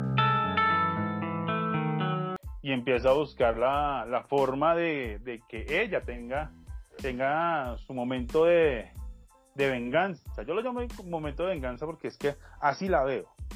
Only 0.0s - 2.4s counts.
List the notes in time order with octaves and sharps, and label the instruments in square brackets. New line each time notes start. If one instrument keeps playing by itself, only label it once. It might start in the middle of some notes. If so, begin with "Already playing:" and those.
Already playing: [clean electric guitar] C2
G#3 A4
F#2
A4
E3
G#2
E3
A3
D#3
F#3